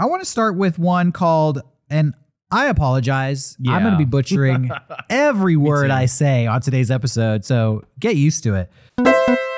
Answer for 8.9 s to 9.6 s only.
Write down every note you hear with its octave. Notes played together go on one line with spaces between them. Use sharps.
B3
C4 C5 E5
B3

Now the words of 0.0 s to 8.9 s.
I want to start with one called and I apologize. I'm going to be butchering every word. I say on today's episode, so get used to it.